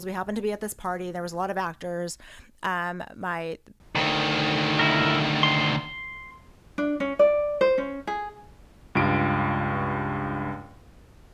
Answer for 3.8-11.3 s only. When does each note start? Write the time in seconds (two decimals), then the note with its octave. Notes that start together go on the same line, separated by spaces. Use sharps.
3.95 D2 D#3
4.79 E4 A#4
5.43 C6
6.78 D4
7.00 C#4
7.19 D5
7.61 C5
7.78 C#4
8.07 G#4
8.95 C#2 G2 F4 D7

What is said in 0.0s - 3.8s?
We happened to be at this party. There was a lot of actors. Um, my